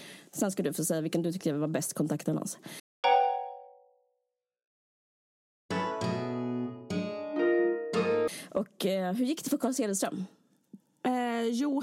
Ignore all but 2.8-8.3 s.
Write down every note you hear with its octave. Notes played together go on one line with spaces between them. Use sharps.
B4 C#5 F#5 G5 A#5
C#4 E4 A4 B4
B2 G#4
G#3 D4
D#4 F4 A#4
G#2 A#3 D#4 F4 A4 D#6